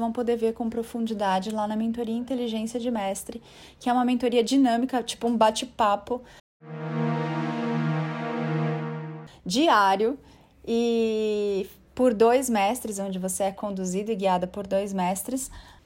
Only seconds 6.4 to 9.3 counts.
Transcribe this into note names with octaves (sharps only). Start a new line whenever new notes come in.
D#3 E3 A#3